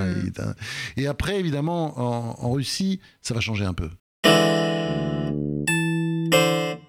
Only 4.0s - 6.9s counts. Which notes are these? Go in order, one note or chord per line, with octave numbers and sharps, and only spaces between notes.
D3 E3 G#3
D2
E3 A5
D3 C5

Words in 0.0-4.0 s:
Un- Et après, évidemment, en, en Russie, ça va changer un peu.